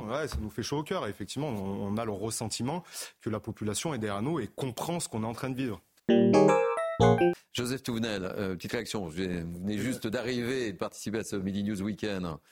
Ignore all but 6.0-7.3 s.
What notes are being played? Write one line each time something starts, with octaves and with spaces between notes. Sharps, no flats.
A#2 G3
D#3 G3 D#4 G4 G#4 C#5
A#4 C5 G#5 D6 E6
E5 A#6
A#1 A#3 G#4 C#5 F#5 C6
F3 G5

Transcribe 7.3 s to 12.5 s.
Joseph Touvenel, euh, petite réaction. Vous venez juste d'arriver et de participer à ce Midi News Weekend.